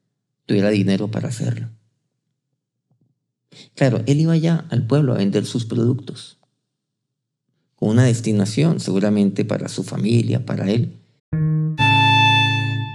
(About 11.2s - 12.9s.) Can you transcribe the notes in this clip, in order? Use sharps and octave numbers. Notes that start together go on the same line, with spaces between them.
D#3
A2 C#3 A5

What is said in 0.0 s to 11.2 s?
tuviera dinero para hacerlo. Claro, él iba ya al pueblo a vender sus productos, una destinación seguramente para su familia, para él.